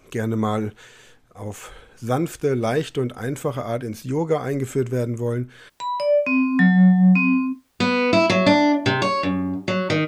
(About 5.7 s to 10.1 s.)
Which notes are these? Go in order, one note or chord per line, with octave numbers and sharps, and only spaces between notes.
B5
D5
C4
F#3
C4
B3
E4
F#3
D4
C3
C#5
F#2
F#3
D#3